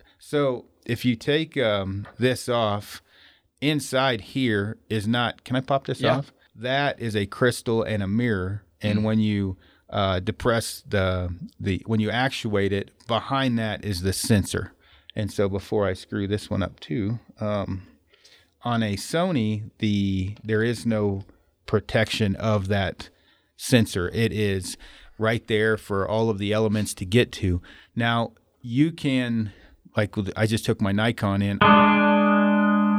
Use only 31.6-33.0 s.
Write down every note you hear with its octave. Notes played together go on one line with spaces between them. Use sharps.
G#3 D4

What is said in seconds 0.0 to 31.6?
So if you take um, this off, inside here is not. Can I pop this Yeah. off? That is a crystal and a mirror. And when you uh, depress the the when you actuate it, behind that is the sensor. And so before I screw this one up too, um, on a Sony, the there is no protection of that sensor. It is right there for all of the elements to get to. Now you can like I just took my Nikon in.